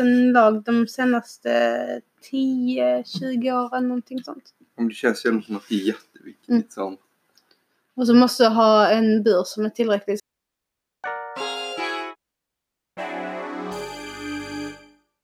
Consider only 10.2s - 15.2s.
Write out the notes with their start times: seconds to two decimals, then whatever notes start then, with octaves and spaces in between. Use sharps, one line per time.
11.04 A#4 D5 F#5
11.36 C4 G#4 F5 F6
11.77 E4 F#4 G#4 G#5
12.97 F#3 C4 D4 E4 F#4 G#4
13.70 G1 D4 G#4 G6 D7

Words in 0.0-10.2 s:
en lag de senaste 10-20 åren, någonting sånt. Men Det känns ju ändå som att det är jätteviktigt. Mm. Så. Och så måste jag ha en bur som är tillräckligt